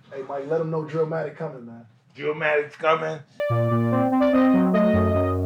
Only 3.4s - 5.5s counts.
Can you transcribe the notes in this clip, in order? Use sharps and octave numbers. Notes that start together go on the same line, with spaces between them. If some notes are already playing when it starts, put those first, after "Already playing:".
Already playing: D5
A#2
A#2
C4
C4
D5
C4 D#5
F#3
A3 D#5
F#2
F#2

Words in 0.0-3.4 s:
Hey, Mike, let them know Drillmatic coming, man. Dramatic's coming